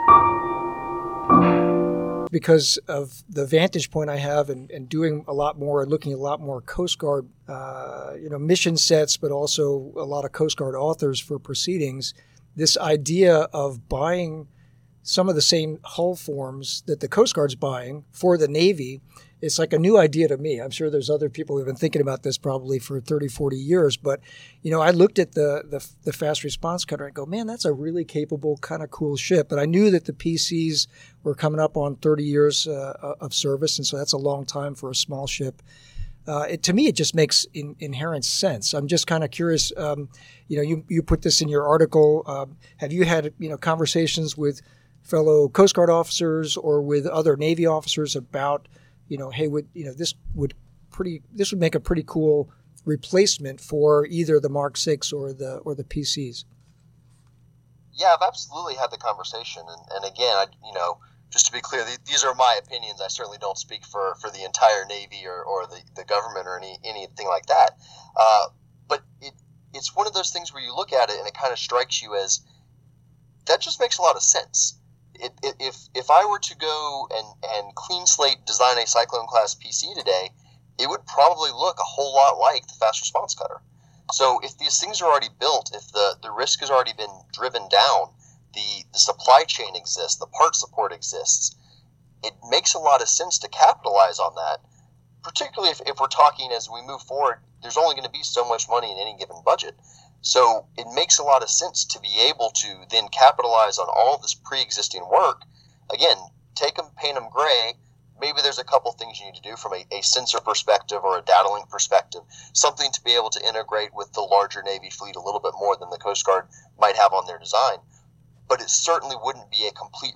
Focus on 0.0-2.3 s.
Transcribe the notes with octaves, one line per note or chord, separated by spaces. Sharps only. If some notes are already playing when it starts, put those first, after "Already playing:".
Already playing: A#5
D6
F3 B3 D4 F4 D6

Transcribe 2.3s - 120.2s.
because of the vantage point I have and, and doing a lot more and looking a lot more Coast Guard, uh, you know, mission sets, but also a lot of Coast Guard authors for proceedings, this idea of buying some of the same hull forms that the Coast Guard's buying for the Navy it's like a new idea to me. I'm sure there's other people who've been thinking about this probably for 30, 40 years. But, you know, I looked at the, the, the fast response cutter and go, man, that's a really capable, kind of cool ship. But I knew that the PCs were coming up on 30 years uh, of service. And so that's a long time for a small ship. Uh, it, to me, it just makes in, inherent sense. I'm just kind of curious. Um, you know, you, you put this in your article. Um, have you had you know conversations with fellow Coast Guard officers or with other Navy officers about you know, hey, would you know this would pretty this would make a pretty cool replacement for either the Mark Six or the or the PCs. Yeah, I've absolutely had the conversation, and, and again, I, you know, just to be clear, these are my opinions. I certainly don't speak for, for the entire Navy or, or the, the government or any anything like that. Uh, but it it's one of those things where you look at it and it kind of strikes you as that just makes a lot of sense it, it, if if I were to go and and clean slate design a Cyclone class PC today, it would probably look a whole lot like the fast response cutter. So if these things are already built, if the, the risk has already been driven down, the, the supply chain exists, the part support exists, it makes a lot of sense to capitalize on that, particularly if, if we're talking as we move forward, there's only going to be so much money in any given budget. So it makes a lot of sense to be able to then capitalize on all this pre-existing work. Again, take them, paint them gray. Maybe there's a couple things you need to do from a, a sensor perspective or a data link perspective, something to be able to integrate with the larger Navy fleet a little bit more than the Coast Guard might have on their design. But it certainly wouldn't be a complete